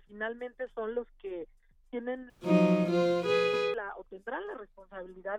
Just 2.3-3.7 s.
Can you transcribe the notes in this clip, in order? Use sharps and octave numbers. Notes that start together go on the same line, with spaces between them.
F3 F#3 D#4
F4 C5
G#4 B4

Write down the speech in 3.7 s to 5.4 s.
la o tendrán la responsabilidad